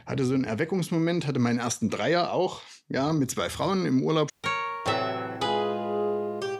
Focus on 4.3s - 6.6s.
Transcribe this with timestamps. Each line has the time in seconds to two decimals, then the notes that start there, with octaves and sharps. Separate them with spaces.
4.44 A#4 C#5
4.86 A2 C3 E3 F#3 E5
5.41 G#3 F4 G#4 B4
6.42 G4